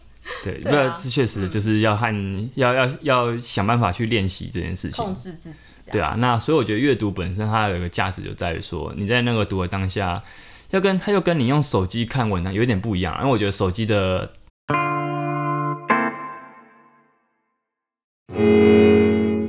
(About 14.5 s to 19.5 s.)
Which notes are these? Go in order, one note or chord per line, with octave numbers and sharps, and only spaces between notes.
D3 F4
A#3 C4 E4 A4 C5
F#2 A2 G#4